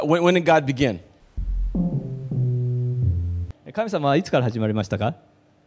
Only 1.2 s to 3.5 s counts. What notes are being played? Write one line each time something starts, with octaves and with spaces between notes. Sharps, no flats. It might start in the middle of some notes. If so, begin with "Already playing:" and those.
F1
F3
C3
B2
F2